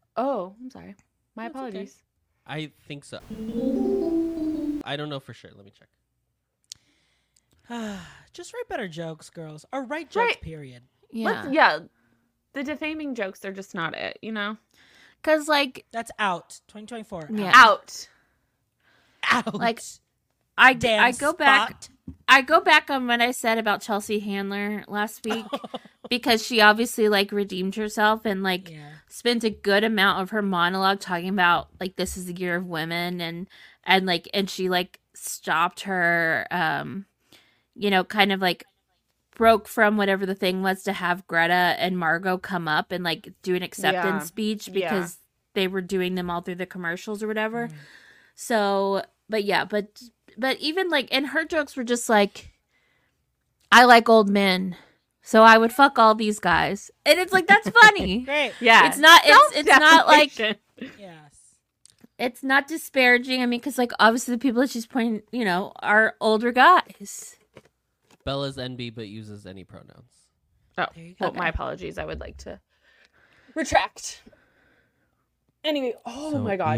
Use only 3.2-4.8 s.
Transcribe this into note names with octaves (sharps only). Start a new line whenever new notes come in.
A3
A#3
C4
C#4
G4
F4
E4
D#4
D4